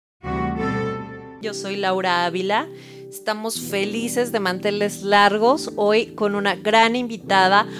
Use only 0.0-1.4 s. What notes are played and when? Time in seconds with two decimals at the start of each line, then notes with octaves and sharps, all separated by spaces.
0.23 D2 C3 E3 G3 F#4
0.58 B2 G3 C4 A4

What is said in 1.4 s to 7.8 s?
Yo soy Laura Ávila Estamos felices de manteles largos hoy con una gran invitada.